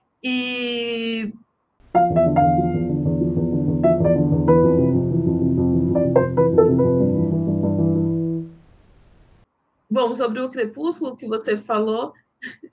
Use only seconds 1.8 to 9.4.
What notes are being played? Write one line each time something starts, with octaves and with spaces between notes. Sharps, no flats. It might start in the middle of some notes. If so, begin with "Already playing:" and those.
F3 F5
E2
E5
D3
F5
E2
F3
E2
D3
E2
F3
E2
D3
E2
F3 E5
E2 D5
D3
E2
E3 B4
F2
C3
F2
E3
F2
C3
F2
E3
F2
D5
C3
C5
F2
E3 B4
F2
A4
C3
B4
F2
G2
E3
E3
G2
G2
E3
E3